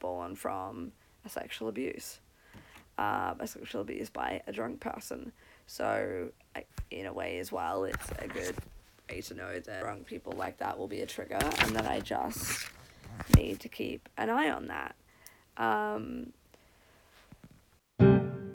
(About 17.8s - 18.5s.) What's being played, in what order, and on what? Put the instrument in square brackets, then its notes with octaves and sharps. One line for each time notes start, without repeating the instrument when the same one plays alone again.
[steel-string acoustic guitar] D2 C3 G3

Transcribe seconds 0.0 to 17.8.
born from a sexual abuse, uh, a sexual abuse by a drunk person. So, in a way, as well, it's a good way to know that drunk people like that will be a trigger, and that I just need to keep an eye on that. Um,